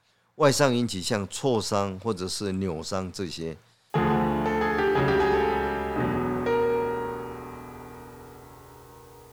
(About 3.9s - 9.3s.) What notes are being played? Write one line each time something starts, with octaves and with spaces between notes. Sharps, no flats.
D2 D3 F3 A3 G#4
A4
G#4
G4
C#2 C#3 F#3 G#4
G4
G#4
A4
E1 E2 B2 F#3
A#4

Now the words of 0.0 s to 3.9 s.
外伤引起像挫伤或者是扭伤这些，